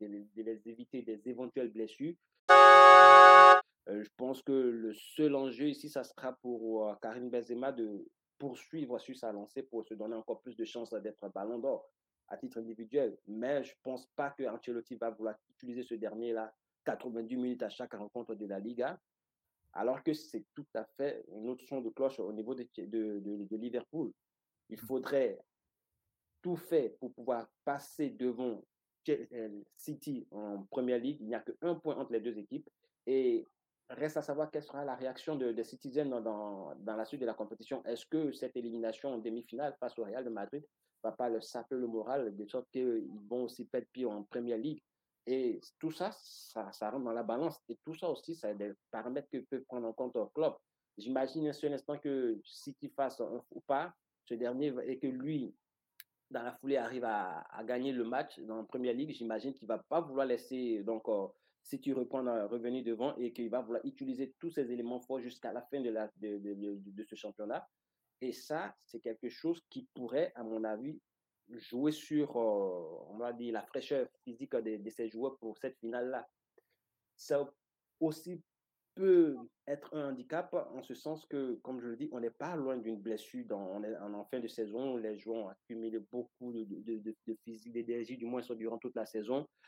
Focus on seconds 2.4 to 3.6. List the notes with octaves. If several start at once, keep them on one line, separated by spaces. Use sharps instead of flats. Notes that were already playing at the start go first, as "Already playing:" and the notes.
F#4 G#4 C#5 F#5